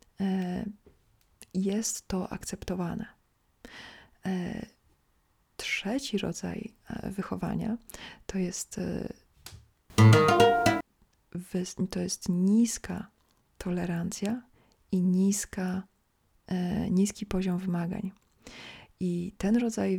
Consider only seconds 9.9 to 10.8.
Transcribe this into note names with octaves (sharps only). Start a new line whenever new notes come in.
A2
D#3
F4
A#4
E4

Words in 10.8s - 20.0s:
to jest niska tolerancja i niska, niski poziom wymagań. I ten rodzaj